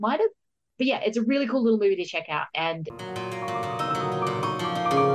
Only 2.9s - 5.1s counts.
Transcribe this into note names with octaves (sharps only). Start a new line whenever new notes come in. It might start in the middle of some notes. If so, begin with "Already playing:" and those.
Already playing: A#2 D6 D#6
F#3
A#2
A#3
C#6
A#2
D6
A#2 D#6
D#4 E6
F#3 E6
D#6
D#4
A#2 D6
D#4 C#6
F3 D6
D#4
D6
C#3
D6